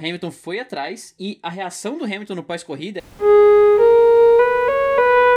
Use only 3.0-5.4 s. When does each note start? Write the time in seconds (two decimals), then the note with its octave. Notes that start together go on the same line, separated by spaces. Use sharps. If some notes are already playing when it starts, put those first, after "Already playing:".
3.21 G#4
3.80 A#4
4.39 B4
4.68 C#5
4.98 B4